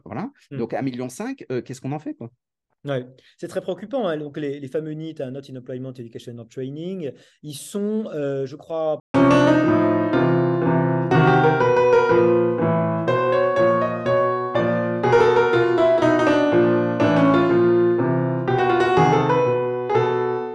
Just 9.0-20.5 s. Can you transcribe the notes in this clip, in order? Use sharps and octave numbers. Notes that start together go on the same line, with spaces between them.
C3 F3 C#4
D4
D#4
A2 F3
C3 E3 F4
C3 E3
C3 D#3 F#4
G4
A#4
B2 B4
B4
A#4
A#2 F3 B4
A2 E3
B2 C5
C#5
A#2 F3 C#5
D#5
B2 C#5
A#2 F3 D5
B2 G#4
A#4
A4
A#4
B2 F4
E4
E4
B2 D#4
D#4
D4
A#2 F3
A2 E3 D4
C#4
F4
A#2 F3
C3 E3
B2 G4
F#4
F4
F#4
C3 D#3 G#4
A4
B4
B2
G#4
B2 A4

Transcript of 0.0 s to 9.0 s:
voilà. Mmh. Donc 1,5 million, euh, qu'est-ce qu'on en fait quoi? Ouais. C'est très préoccupant. Hein. Donc, les, fameux NEET, Not in Employment Education or Training, ils sont, euh, je crois,